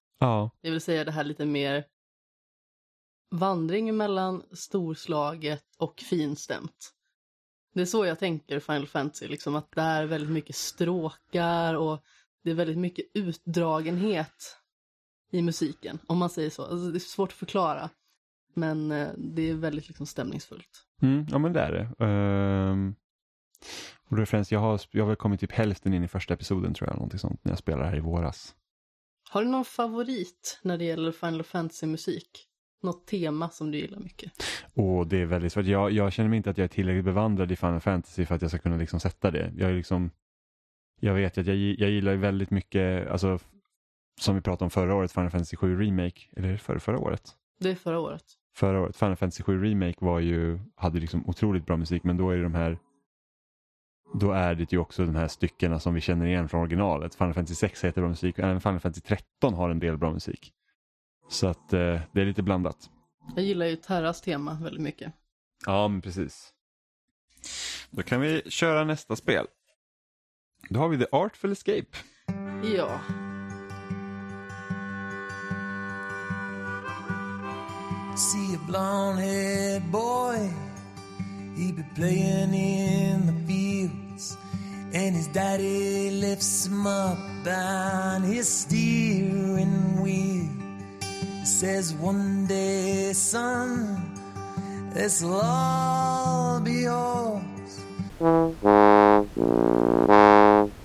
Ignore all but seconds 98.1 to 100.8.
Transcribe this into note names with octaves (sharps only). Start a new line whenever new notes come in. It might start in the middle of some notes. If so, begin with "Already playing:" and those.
E3
G#2
A#1
G#2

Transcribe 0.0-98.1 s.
Ja, Det vill säga det här lite mer vandring mellan storslaget och finstämt. Det är så jag tänker Final Fantasy, liksom att det är väldigt mycket stråkar och det är väldigt mycket utdragenhet i musiken, om man säger så. Alltså, det är svårt att förklara, men eh, det är väldigt liksom stämningsfullt. mm, ja men det är det. Ehm, och då är jag, har, jag har väl kommit typ hälften in i första episoden tror jag, någonting sånt, när jag spelade här i våras. Har du någon favorit när det gäller Final Fantasy-musik? Något tema som du gillar mycket? Och det är väldigt svårt. Jag, jag känner mig inte att jag är tillräckligt bevandrad i Final Fantasy för att jag ska kunna liksom sätta det. Jag är liksom Jag vet att jag, jag gillar väldigt mycket, alltså som vi pratade om förra året, Final Fantasy 7 Remake, eller för förra året? Det är förra året. Förra året, Final Fantasy 7 Remake var ju, hade liksom otroligt bra musik men då är det de här då är det ju också de här styckena som vi känner igen från originalet. Final Fantasy 6 heter bra musik och även Final Fantasy 13 har en del bra musik. Så att eh, det är lite blandat. Jag gillar ju Terras tema väldigt mycket. Ja, men precis. Då kan vi köra nästa spel. Då har vi The Artful Escape. Ja, See a blonde haired boy, he be playing in the fields, and his daddy lifts him up on his steering wheel. Says one day, son, this'll all be yours,